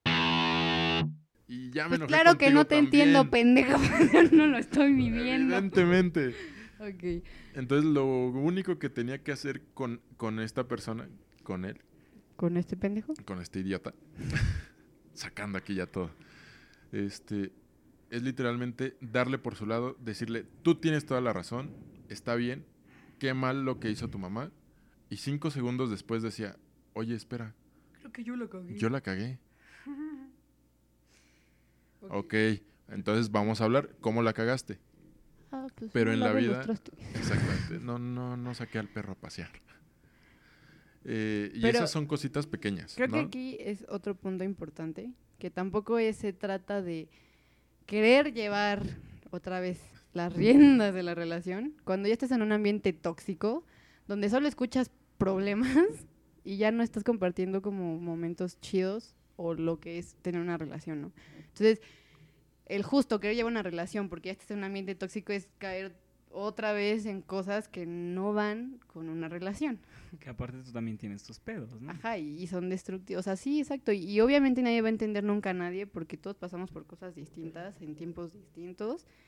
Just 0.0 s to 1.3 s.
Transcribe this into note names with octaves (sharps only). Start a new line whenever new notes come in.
E2